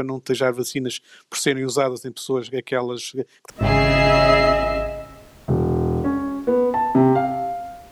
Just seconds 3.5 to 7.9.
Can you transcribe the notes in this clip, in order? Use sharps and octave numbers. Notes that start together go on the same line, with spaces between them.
G#1 C#3 G#4 D#5 E5 C7
E1
C#4
B3
A5
C3
F5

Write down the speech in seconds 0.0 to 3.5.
não vacinas por serem usadas em pessoas aquelas que,